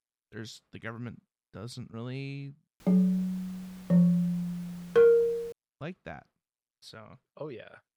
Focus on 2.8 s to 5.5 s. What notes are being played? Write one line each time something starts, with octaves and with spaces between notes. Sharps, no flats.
F#3
F3
A#4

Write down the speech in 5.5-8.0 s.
like that. So Oh yeah.